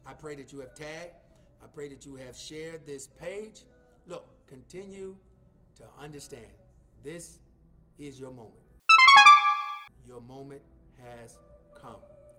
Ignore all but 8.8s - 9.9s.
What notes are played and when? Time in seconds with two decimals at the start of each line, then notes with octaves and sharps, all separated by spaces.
8.89 E6
8.98 C6
9.07 C#6
9.16 G#5
9.25 D6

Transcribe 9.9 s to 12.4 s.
Your moment has come.